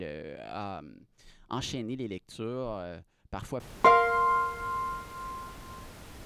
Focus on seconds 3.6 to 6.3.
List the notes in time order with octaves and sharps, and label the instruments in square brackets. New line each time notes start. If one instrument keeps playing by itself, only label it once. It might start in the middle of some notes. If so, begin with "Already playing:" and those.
[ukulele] A#4 F5 [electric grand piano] C6 F6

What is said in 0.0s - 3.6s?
euh, a euh, enchaîné les lectures, parfois